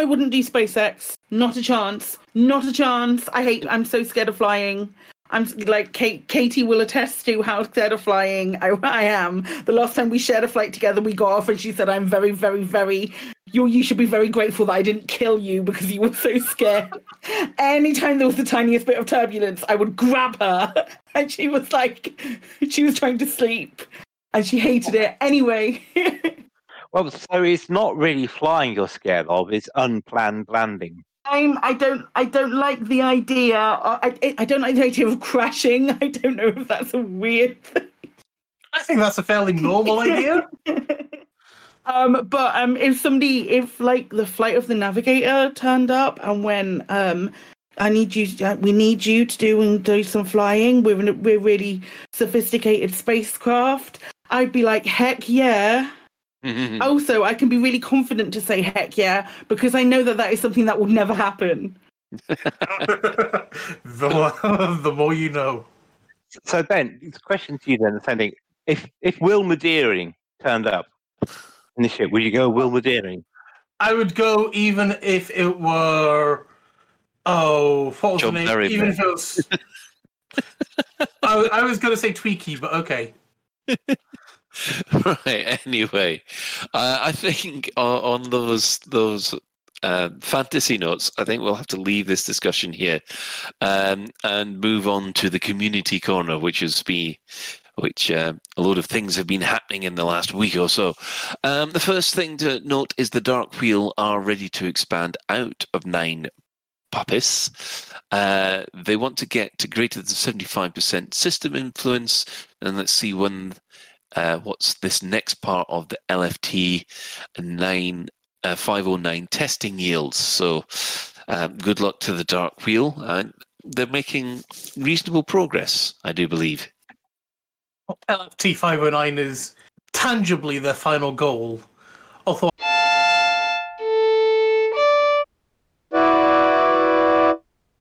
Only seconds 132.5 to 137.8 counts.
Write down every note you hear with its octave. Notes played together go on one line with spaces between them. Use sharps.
F5 A5
A4
D5
E4 F#4 B4 D5